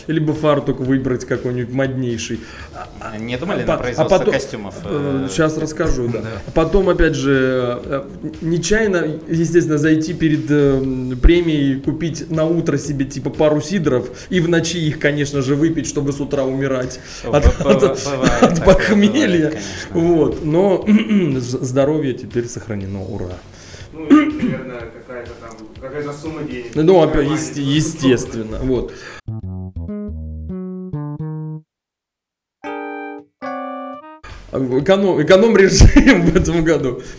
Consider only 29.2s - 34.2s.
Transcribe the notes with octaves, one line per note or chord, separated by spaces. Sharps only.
A2
F#2
E2
G#3
D#2
F#3
D3
D#3
D4 G#4 A#4 G5
C4 C#5 D5 F#5
D#4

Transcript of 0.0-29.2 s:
Либо фартук выбрать какой-нибудь моднейший. Не думали А на производство а потом- костюмов? э, Сейчас расскажу, да. А Потом, опять же, нечаянно, естественно, зайти перед премией, купить на утро себе типа пару сидров и в ночи их, конечно же, выпить, чтобы с утра умирать от, от- от похмелья. бывает. Вот. Но здоровье теперь сохранено, ура. Ну, и, наверное, какая-то там, какая-то сумма денег. Ну, опять, естественно, вот.